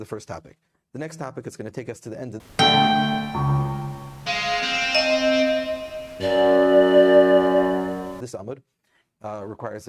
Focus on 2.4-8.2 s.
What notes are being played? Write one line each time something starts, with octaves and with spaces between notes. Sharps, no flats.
D3 A3 G5
C#2
G#3 F5
C4
D#5
F#2 D5